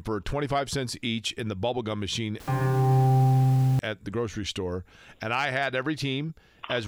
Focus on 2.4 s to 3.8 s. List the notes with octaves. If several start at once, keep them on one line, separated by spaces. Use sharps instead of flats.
C3